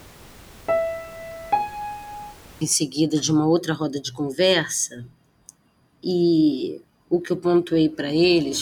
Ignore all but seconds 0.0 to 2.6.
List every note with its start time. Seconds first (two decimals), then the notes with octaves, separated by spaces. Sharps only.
0.68 E5
1.52 G#5